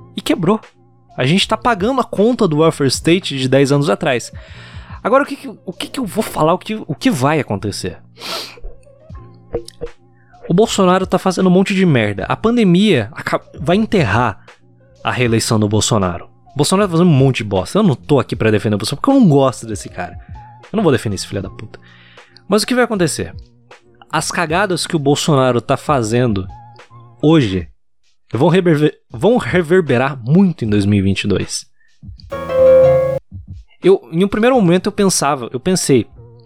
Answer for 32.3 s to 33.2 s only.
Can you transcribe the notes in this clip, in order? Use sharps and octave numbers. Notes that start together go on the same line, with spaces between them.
E2 A#4 C#5
C5 E5
E2
A#4 C#5
C#3 C#5 F5